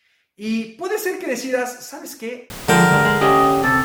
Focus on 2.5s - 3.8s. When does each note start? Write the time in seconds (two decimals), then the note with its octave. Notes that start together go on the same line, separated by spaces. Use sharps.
2.69 D3 F3 G#3 A#4 G5
2.91 D2 G2 G#3
3.05 G#3
3.21 C#4 G4 D#5
3.64 C3 A4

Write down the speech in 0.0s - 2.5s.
Y puede ser que decidas, ¿sabes qué?